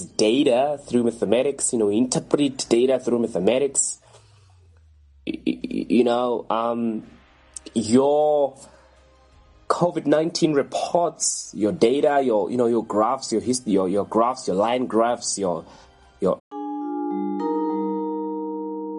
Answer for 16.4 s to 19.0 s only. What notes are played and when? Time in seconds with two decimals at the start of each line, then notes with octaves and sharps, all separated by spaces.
16.51 D4 G#4 G#5
16.81 F4
17.11 G3
17.40 D#4 A#4 A#5
17.69 G3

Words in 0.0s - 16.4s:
data through mathematics you know interpret data through mathematics you know um, your covid-19 reports your data your you know your graphs your history your, your graphs your line graphs your your